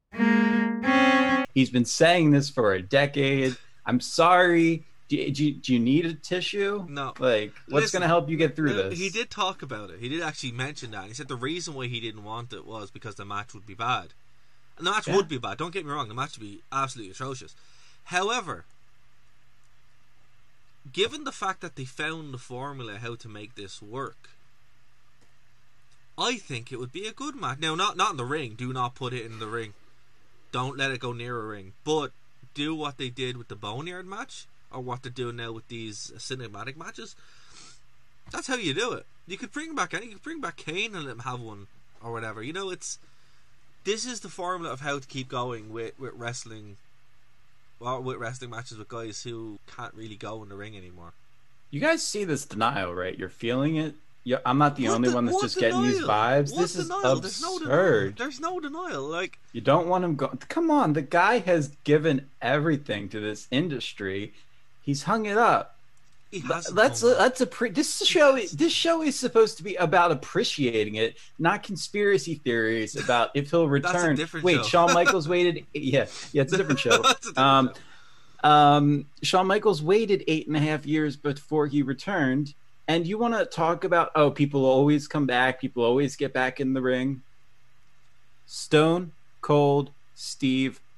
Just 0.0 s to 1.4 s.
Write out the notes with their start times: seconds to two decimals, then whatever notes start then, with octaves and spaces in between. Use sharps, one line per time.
0.14 G#3 A#3
0.85 C4 C#4